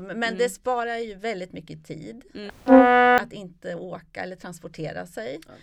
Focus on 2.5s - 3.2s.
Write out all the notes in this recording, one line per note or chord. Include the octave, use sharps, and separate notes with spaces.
B3 C4